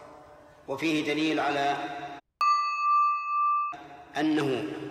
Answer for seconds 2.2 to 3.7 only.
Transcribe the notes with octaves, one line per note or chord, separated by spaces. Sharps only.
D6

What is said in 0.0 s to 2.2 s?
وفيه دليل على